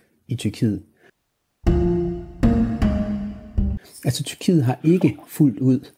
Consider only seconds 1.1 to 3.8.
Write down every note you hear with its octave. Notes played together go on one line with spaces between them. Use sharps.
F3
A#3
G#3
G3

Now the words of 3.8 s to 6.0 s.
Altså Tyrkiet har ikke fuldt ud